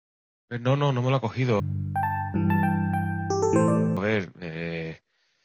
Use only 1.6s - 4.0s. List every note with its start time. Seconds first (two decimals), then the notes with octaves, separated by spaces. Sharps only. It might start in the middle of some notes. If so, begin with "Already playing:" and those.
Already playing: G2 D3
1.96 G5
2.03 A5
2.34 G2 E3
2.50 A5
2.63 G5
2.93 G5
3.30 G4
3.42 A4
3.53 A2 E3 C5
3.68 D5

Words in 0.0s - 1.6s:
No, no, no me lo ha cogido.